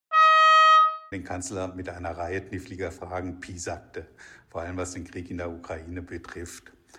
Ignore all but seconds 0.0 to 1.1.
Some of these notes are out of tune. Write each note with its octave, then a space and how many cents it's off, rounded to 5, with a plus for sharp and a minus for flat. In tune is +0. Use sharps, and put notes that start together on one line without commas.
D#5 +25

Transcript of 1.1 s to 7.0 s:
den Kanzler mit einer Reihe kniffliger Fragen piesakte, vor allem was den Krieg in der Ukraine betrifft.